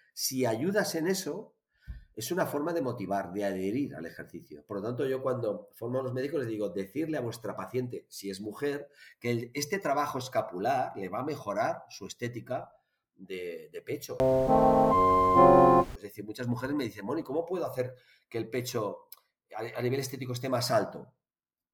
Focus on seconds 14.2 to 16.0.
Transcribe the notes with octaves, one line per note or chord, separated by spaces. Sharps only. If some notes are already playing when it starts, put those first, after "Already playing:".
Already playing: C3
D#3 A3 C4
F#2 C6
C#3 F#3 C4 F4